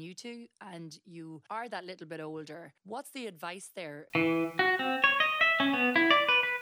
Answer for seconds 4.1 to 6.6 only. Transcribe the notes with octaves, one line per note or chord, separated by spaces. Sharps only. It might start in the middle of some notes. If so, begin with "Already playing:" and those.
E3
F#4
C4
C#5
D#5
E5
C#4
B3
E4
D5
B4
B4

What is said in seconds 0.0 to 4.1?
new to and you are that little bit older, what's the advice there?